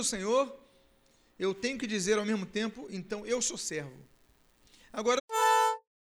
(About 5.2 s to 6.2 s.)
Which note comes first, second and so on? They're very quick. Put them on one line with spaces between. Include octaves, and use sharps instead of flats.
A4 B4 A5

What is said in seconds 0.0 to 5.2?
o Senhor, eu tenho que dizer ao mesmo tempo, então eu sou servo. Agora,